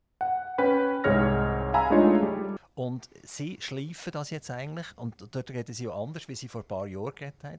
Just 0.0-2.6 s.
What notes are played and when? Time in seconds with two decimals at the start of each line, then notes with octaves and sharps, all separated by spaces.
0.21 F#5
0.58 C#4 B4 G5 B5
1.04 C2 G#2 G#4 C#5 F6 A#6
1.74 F5 G#5 A#5 B5 E6
1.90 G#3 A3 D4 D#4 F4 C#5
2.23 G3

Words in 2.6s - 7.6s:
Und sie schleifen das jetzt eigentlich, und dort reden sie auch anders, wie sie vor ein paar Jahren geredet haben.